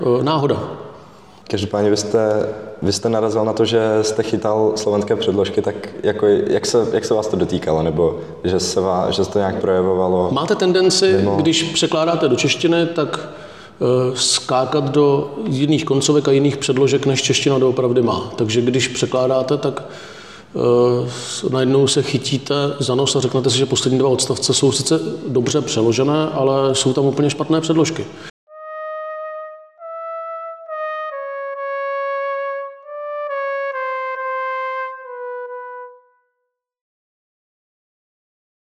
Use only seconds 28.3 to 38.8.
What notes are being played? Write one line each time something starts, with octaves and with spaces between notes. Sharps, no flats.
D#5
E5
D#5
C#5
C#5
D5
C#5
C5
C5
B4
B4